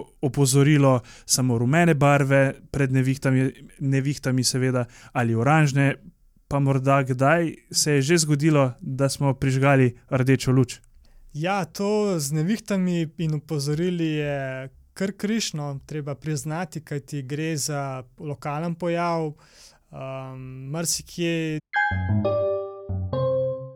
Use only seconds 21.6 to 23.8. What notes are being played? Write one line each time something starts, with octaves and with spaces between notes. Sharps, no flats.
G#5 G6 G#6 C7
F#2
G#2
G4 D5
F#2
C3 C5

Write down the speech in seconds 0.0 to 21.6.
opozorilo samo rumene barve pred nevihtami, nevihtami seveda, ali oranžne, pa morda kdaj se je že zgodilo, da smo prižgali rdečo luč. Ja, to z nevihtami in opozorili je kar krišno, treba priznati, kaj ti gre za lokalen pojav. Um, Mrzikje